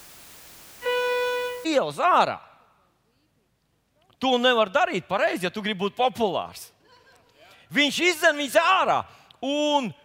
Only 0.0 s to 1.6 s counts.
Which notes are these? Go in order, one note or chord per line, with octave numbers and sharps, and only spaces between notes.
B4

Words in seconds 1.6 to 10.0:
ielas ārā. To nevar darīt pareizi, ja tu gribi būt populārs. Viņš izdzen viņus ārā. Un